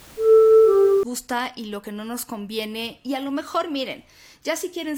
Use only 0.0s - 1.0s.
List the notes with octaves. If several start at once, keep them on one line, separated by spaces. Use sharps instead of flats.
A4
G4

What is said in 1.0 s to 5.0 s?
gusta y lo que no nos conviene, y a lo mejor, miren, ya si quieren